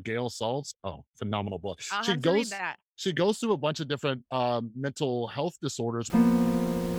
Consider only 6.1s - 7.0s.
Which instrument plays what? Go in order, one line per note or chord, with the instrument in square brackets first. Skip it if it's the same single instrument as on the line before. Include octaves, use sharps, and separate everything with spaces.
[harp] F3 A#3 B3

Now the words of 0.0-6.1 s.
Mhm. Gail Saltz. Oh, phenomenal book. I'll She have to read goes that. she goes through a bunch of different um, mental health disorders.